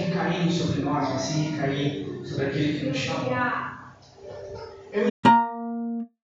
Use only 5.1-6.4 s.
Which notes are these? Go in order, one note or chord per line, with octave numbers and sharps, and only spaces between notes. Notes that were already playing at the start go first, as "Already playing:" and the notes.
A#3 A#5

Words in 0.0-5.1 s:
recaírem sobre nós, mas se recair sobre aquele que nos chama. Eu